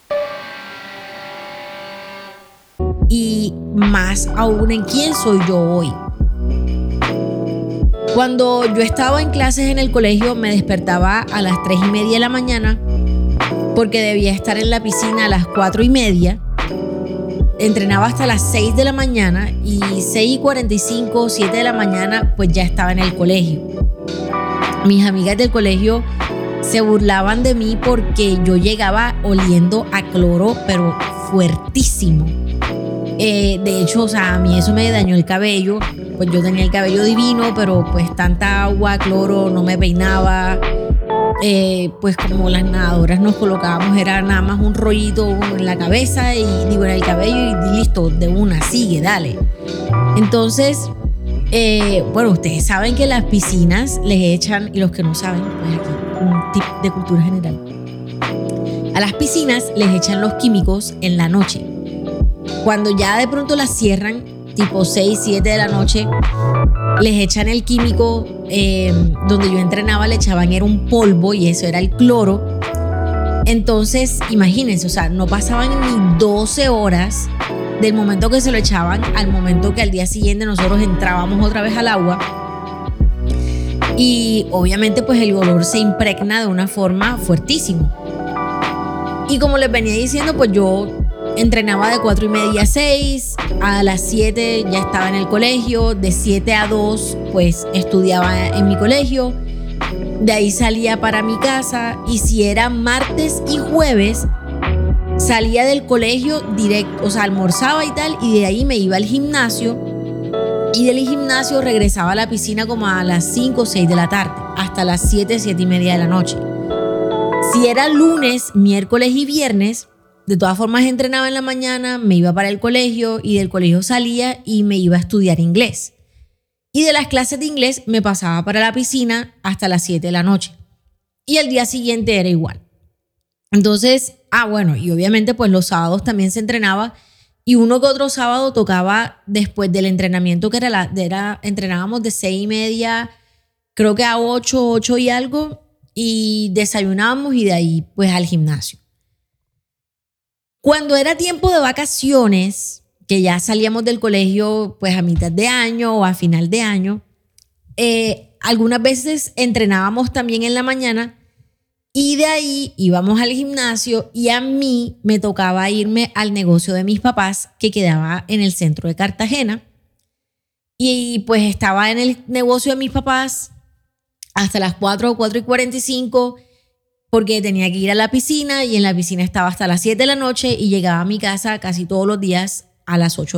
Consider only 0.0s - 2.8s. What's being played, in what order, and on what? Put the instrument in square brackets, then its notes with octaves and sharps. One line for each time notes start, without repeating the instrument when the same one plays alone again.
[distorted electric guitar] G3 C#4 [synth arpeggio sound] D5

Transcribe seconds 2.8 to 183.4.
y más aún en quién soy yo hoy. Cuando yo estaba en clases en el colegio me despertaba a las 3 y media de la mañana porque debía estar en la piscina a las 4 y media. Entrenaba hasta las 6 de la mañana y 6 y 45, 7 de la mañana pues ya estaba en el colegio. Mis amigas del colegio se burlaban de mí porque yo llegaba oliendo a cloro pero fuertísimo. Eh, de hecho, o sea, a mí eso me dañó el cabello. Pues yo tenía el cabello divino, pero pues tanta agua, cloro, no me peinaba. Eh, pues como las nadadoras nos colocábamos, era nada más un rollito en la cabeza y digo en el cabello y listo, de una, sigue, dale. Entonces, eh, bueno, ustedes saben que las piscinas les echan, y los que no saben, pues aquí un tip de cultura general. A las piscinas les echan los químicos en la noche cuando ya de pronto las cierran, tipo 6, 7 de la noche, les echan el químico eh, donde yo entrenaba, le echaban era un polvo y eso era el cloro. Entonces, imagínense, o sea, no pasaban ni 12 horas del momento que se lo echaban al momento que al día siguiente nosotros entrábamos otra vez al agua. Y obviamente pues el olor se impregna de una forma fuertísima. Y como les venía diciendo, pues yo entrenaba de 4 y media a 6, a las 7 ya estaba en el colegio, de 7 a 2 pues estudiaba en mi colegio, de ahí salía para mi casa y si era martes y jueves salía del colegio directo, o sea, almorzaba y tal y de ahí me iba al gimnasio y del gimnasio regresaba a la piscina como a las 5 o 6 de la tarde, hasta las 7, 7 y media de la noche. Si era lunes, miércoles y viernes, de todas formas, entrenaba en la mañana, me iba para el colegio y del colegio salía y me iba a estudiar inglés. Y de las clases de inglés me pasaba para la piscina hasta las 7 de la noche. Y el día siguiente era igual. Entonces, ah, bueno, y obviamente pues los sábados también se entrenaba y uno que otro sábado tocaba después del entrenamiento que era, la, era entrenábamos de 6 y media, creo que a 8, 8 y algo, y desayunábamos y de ahí pues al gimnasio. Cuando era tiempo de vacaciones, que ya salíamos del colegio pues a mitad de año o a final de año, eh, algunas veces entrenábamos también en la mañana y de ahí íbamos al gimnasio y a mí me tocaba irme al negocio de mis papás que quedaba en el centro de Cartagena. Y pues estaba en el negocio de mis papás hasta las 4 o 4 y 45 porque tenía que ir a la piscina y en la piscina estaba hasta las 7 de la noche y llegaba a mi casa casi todos los días a las 8